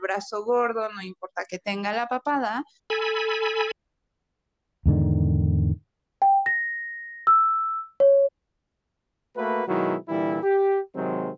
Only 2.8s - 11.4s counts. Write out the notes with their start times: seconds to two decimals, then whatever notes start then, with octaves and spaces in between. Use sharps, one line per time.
2.90 A4 G#5 B5
4.86 E2 G#2 D3 D#3
6.22 G5
6.46 A#6
7.27 E6
8.00 C#5
9.37 A3 A#3 F#4 B4
9.68 B2 D#3 F#3 G#3 E4 F#4
10.09 A#2 D3 E3 G3 E4
10.42 G4
10.95 C3 D#3 F#3 G#3 C4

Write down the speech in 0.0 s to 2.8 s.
brazo gordo, no importa que tenga la papada,